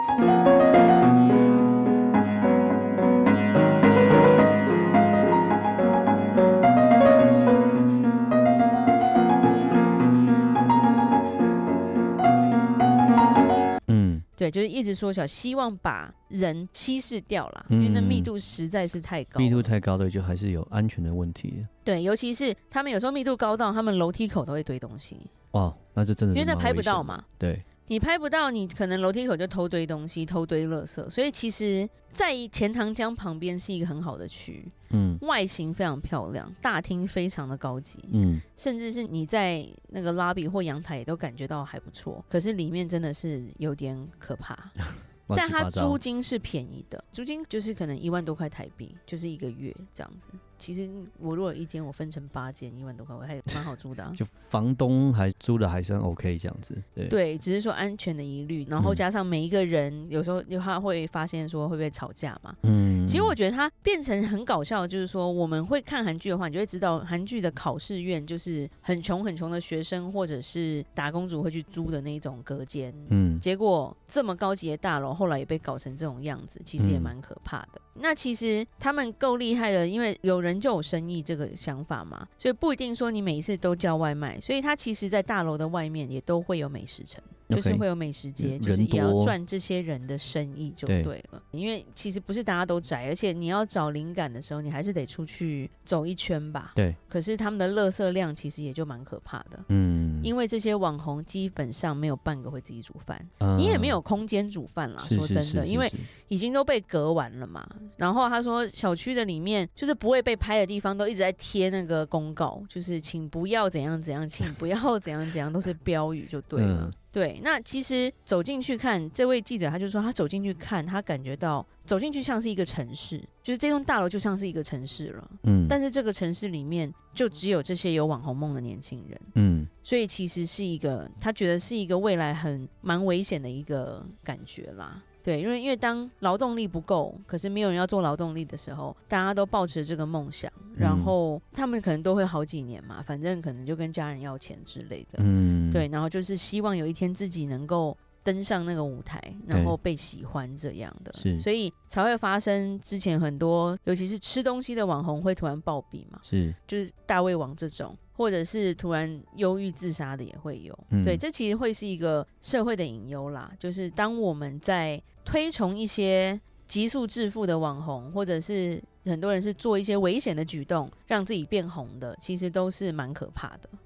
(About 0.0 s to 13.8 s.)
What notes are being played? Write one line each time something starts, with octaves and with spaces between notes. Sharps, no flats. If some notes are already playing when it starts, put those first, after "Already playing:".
Already playing: A#5
G#5
F3 A#3
F#5
F2 C#5
D#5
F3 A#3 F5
F#5
B2
G#3 B3
B2
G#3 B3
G#2 G#5
F#3 B3
G#2
F#3 B3
G#2
D#3 F#3
G#2 A#4
B4
D#3 F#3 A#4
B4
G#2 D#5
F3 G#3
G#2 F5
D#5
F3 G#3
A#5
G#2 G#5
G#5
F#3 A#3
G#5
G#2 G#5
F#3 A#3
B2 F5
D#5
A#3 F5
C#5
D#5
B2 C#5
A#3 B4
B2
A#3
B2 D#5
F5
A#3 F5
F#5
A#2 F5
F#5
F3 A#3 F#5
G#5
A#2 G#5
F3 A#3
B2
A#3
B2 G#5
A#5
A#3 G#5
G#5
F#2 G#5
F3 A#3
F#2
F3 A#3
F#5
B2 F5
A#3
B2 F#5
G#5
A#3
A#5
F#2 G#5
F#5